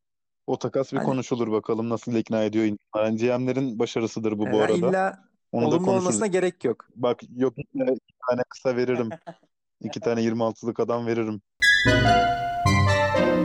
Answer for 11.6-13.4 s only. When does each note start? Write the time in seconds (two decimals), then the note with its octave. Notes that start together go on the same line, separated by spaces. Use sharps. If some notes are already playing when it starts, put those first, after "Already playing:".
11.62 G#6 A6 B6
11.85 A#1 A2 C3 B4 D#5 F#6
12.05 F5 F#6
12.65 G2 C3 C6 B6 C7 D7
12.86 D5 A5 E6 A#6
13.14 F3 B3 D#4 C5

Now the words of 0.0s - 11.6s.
O takas bir Hani konuşulur bakalım nasıl ikna ediyor. Yani GM'lerin başarısıdır bu bu yani arada. illa Onu da olumlu konuşuruz. olmasına gerek yok. Bak yok iki tane kısa veririm. İki tane 26'lık adam veririm